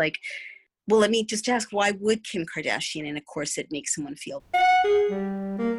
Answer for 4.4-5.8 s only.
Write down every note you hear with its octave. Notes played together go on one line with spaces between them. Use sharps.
F#5
G#4
G3
A#3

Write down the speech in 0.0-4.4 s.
Like well let me just ask why would kim kardashian in a corset make someone feel